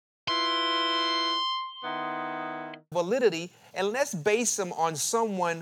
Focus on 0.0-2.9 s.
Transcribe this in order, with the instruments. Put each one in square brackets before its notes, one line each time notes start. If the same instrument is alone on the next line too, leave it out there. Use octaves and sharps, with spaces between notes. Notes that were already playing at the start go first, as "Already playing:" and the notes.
[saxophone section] E4 F4 B4 [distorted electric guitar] C6
[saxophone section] D#3 B3 E4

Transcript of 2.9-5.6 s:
validity and let's base them on someone